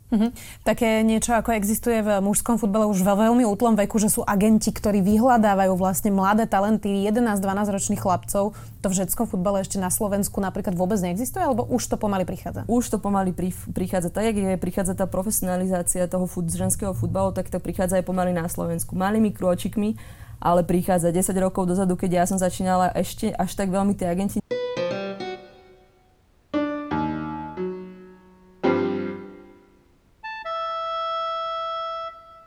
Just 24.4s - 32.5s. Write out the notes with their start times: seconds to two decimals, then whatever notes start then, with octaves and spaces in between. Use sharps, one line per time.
24.51 B4
24.77 F3
24.91 G3
25.20 F#4
26.54 D4
26.91 D#2
27.57 F#3
28.64 G2 F3 G3 C4
30.24 A5
30.45 E5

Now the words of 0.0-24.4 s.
Uh-huh. Také niečo, ako existuje v mužskom futbale už vo veľmi útlom veku, že sú agenti, ktorí vyhľadávajú vlastne mladé talenty 11-12 ročných chlapcov. To v ženskom futbale ešte na Slovensku napríklad vôbec neexistuje, alebo už to pomaly prichádza? Už to pomaly pri, prichádza. Tak, jak je, prichádza tá profesionalizácia toho fut, ženského futbalu, tak to prichádza aj pomaly na Slovensku. Malými krôčikmi, ale prichádza 10 rokov dozadu, keď ja som začínala, ešte až tak veľmi tí agenti